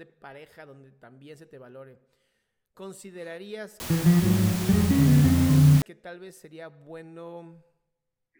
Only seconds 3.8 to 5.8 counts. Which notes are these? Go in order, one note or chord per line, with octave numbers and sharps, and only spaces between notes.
E3
F3
G#2 F#3
G3
F2 G#3
C#4
D3
B3
F2 C4
D3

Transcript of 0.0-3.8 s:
de pareja donde también se te valore, ¿considerarías